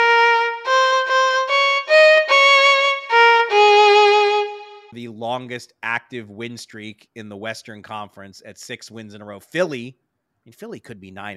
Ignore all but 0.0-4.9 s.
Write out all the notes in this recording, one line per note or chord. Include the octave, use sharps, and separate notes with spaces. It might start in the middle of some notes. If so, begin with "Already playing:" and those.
Already playing: A#4
C5
C5
C#5
D#5
C#5
A#4
G#4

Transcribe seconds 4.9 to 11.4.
the longest active win streak in the Western Conference at six wins in a row. Philly, I mean, Philly could be nine